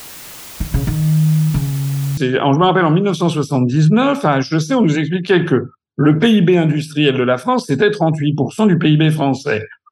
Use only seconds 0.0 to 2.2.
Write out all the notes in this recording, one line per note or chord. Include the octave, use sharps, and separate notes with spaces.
D#3
C#3
D#3
C#3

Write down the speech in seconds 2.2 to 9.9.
je me rappelle, en 1979, à HEC, on nous expliquait que le PIB industriel de la France, c'était 38% du PIB français.